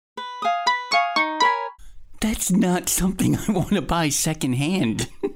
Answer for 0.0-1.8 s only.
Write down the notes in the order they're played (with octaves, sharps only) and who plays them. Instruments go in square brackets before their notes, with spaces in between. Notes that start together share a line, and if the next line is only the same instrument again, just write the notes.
[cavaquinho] B4
F5 G#5 D#6
[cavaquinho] B4 [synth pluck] B5
[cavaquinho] F5 G#5 D#6 [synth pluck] C#6
[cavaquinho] D#4 [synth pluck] C#6
[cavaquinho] A#4 C#5 G#5 [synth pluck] B5